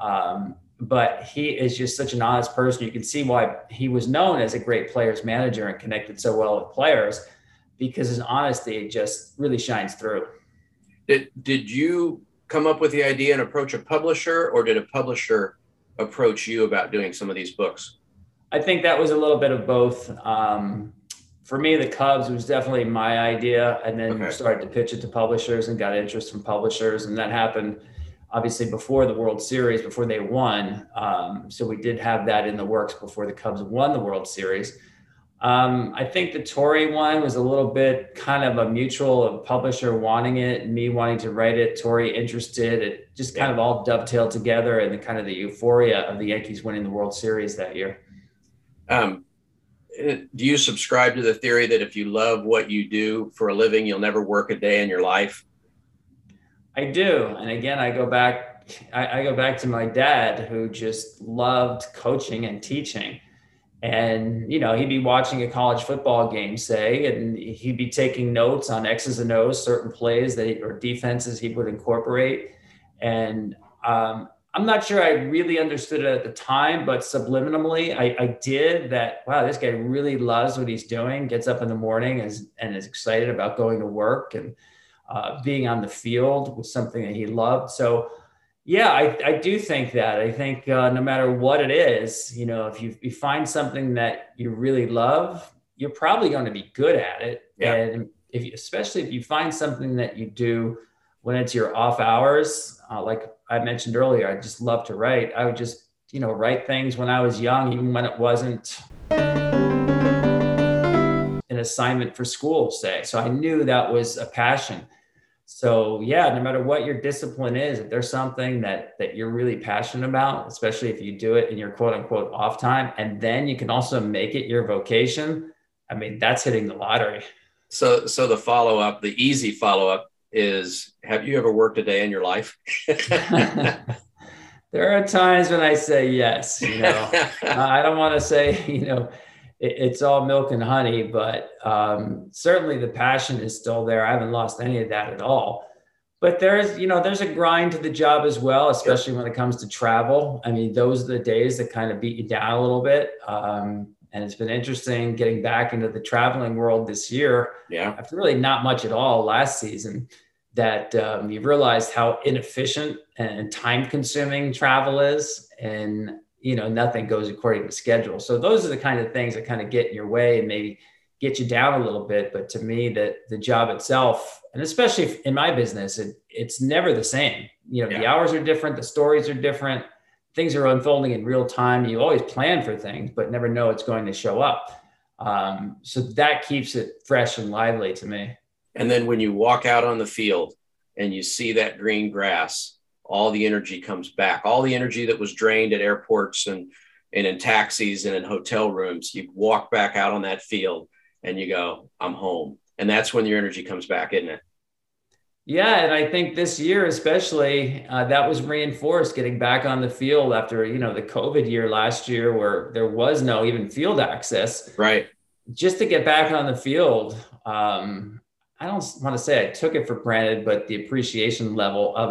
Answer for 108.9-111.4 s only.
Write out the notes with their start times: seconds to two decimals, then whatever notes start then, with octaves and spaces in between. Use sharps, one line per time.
109.11 D#4
109.18 D3 D4
109.36 D4
109.52 G3 B3 C#4
109.70 C4
109.87 D3 C#4
110.00 C4
110.05 C#4
110.23 G3 B3 D4
110.40 D4
110.57 D3 D4
110.84 F4
110.93 G3 B3 E4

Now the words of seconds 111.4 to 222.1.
an assignment for school, say. So I knew that was a passion so yeah no matter what your discipline is if there's something that that you're really passionate about especially if you do it in your quote unquote off time and then you can also make it your vocation i mean that's hitting the lottery. So so the follow up the easy follow up is have you ever worked a day in your life? There are times when i say yes you know. I don't want to say you know it, it's all milk and honey, but um, certainly the passion is still there. I haven't lost any of that at all. But there's, you know, there's a grind to the job as well, especially when it comes to travel. I mean, those are the days that kind of beat you down a little bit. Um, and it's been interesting getting back into the traveling world this year. Yeah, after really not much at all last season. That um, you've realized how inefficient and time consuming travel is, and you know nothing goes according to schedule. So those are the kind of things that kind of get in your way and maybe get you down a little bit. But to me that the job itself and especially in my business it, it's never the same. You know yeah. the hours are different the stories are different things are unfolding in real time. You always plan for things but never know it's going to show up. Um, so that keeps it fresh and lively to me. And then when you walk out on the field and you see that green grass all the energy comes back. All the energy that was drained at airports and, and in taxis and in hotel rooms, you walk back out on that field and you go, I'm home. And that's when your energy comes back, isn't it? Yeah, and I think this year especially uh, that was reinforced getting back on the field after you know the COVID year last year where there was no even field access. Right. Just to get back on the field, um, I don't want to say I took it for granted, but the appreciation level of